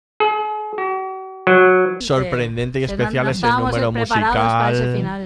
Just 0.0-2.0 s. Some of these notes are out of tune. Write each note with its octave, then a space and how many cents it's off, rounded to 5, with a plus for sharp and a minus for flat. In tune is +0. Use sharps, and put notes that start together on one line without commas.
G#4 +40
F#4 +45
F#3 -10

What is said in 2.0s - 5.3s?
Sorprendente y Que especial ese estábamos número preparados para ese musical final.